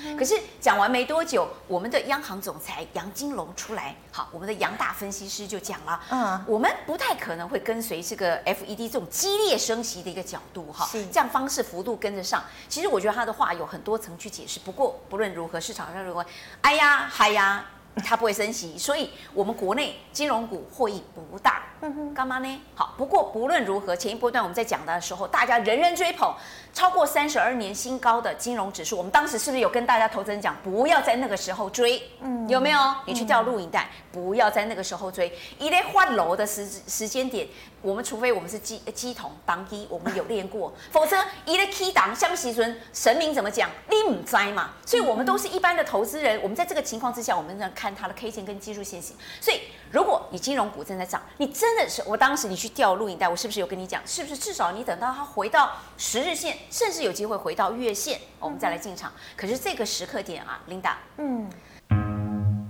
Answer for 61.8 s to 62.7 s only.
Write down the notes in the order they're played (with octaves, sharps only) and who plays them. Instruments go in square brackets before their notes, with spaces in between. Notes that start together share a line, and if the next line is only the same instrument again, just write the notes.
[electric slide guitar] G#2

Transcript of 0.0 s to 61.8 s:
嗯、可是讲完没多久，我们的央行总才杨金龙出来，好，我们的杨大分析师就讲了，嗯，我们不太可能会跟随这个 FED 这种激烈升息的一个角度，哈，是这样方式幅度跟着上。其实我觉得他的话有很多层去解释。不过不论如何，市场上如果，哎呀，嗨呀，他不会升息，所以我们国内金融股获益不大。嗯哼，干嘛呢？好，不过不论如何，前一波段我们在讲的时候，大家人人追捧。超过三十二年新高的金融指数，我们当时是不是有跟大家投资人讲，不要在那个时候追？嗯，有没有？你去调录影带，嗯、不要在那个时候追。一旦换楼的时时间点，我们除非我们是乩乩童当一，我们有练过， 否则一旦 key 档相西尊神明怎么讲？你唔栽嘛？所以我们都是一般的投资人，我们在这个情况之下，我们在看它的 K 线跟技术线型。所以，如果你金融股正在涨，你真的是我当时你去调录影带，我是不是有跟你讲？是不是至少你等到它回到十日线？甚至有机会回到月线，我们再来进场。可是这个时刻点啊，Linda，嗯，